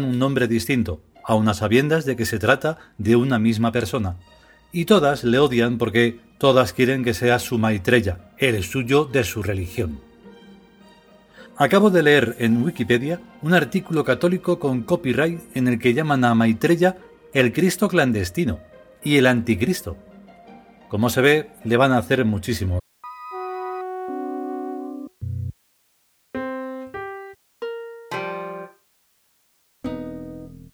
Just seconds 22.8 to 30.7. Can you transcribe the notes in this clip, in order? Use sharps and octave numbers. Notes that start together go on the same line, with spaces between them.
B5 D#6
F#4
C4 D4
F#2 B2
C4
G4
A#4
F3 G3
E1 B3 C4 D#4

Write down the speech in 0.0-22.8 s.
un nombre distinto, a unas sabiendas de que se trata de una misma persona. Y todas le odian porque todas quieren que sea su Maitreya, el suyo de su religión. Acabo de leer en Wikipedia un artículo católico con copyright en el que llaman a Maitreya el Cristo clandestino y el anticristo. Como se ve, le van a hacer muchísimo